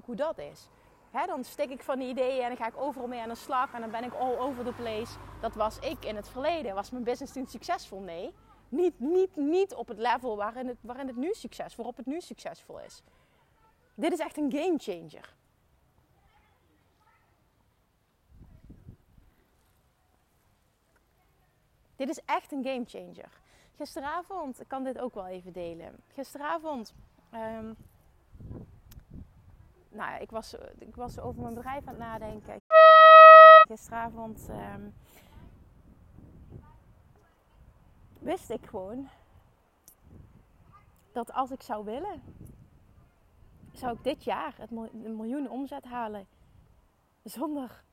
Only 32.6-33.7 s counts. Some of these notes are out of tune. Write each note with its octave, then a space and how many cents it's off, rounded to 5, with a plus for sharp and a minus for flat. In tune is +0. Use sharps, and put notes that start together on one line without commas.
D#5 +45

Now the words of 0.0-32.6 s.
ook hoe dat is. dan stik ik van die ideeën en dan ga ik overal mee aan de slag en dan ben ik all over the place. Dat was ik in het verleden. Was mijn business toen succesvol? Nee. Niet, niet, niet op het level waarin het, waarin het nu succes, waarop het nu succesvol is. Dit is echt een game changer. Dit is echt een game changer. Gisteravond, ik kan dit ook wel even delen. Gisteravond Um, nou, ik was, ik was over mijn bedrijf aan het nadenken.